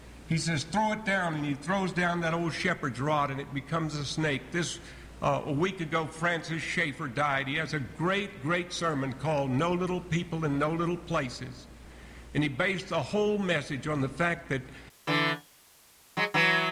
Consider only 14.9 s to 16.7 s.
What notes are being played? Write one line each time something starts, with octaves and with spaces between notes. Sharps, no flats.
D3 E3
F#3 G#3
E3 F#3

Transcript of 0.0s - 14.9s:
He says, Throw it down. And he throws down that old shepherd's rod and it becomes a snake. This, uh, a week ago, Francis Schaeffer died. He has a great, great sermon called No Little People in No Little Places. And he based the whole message on the fact that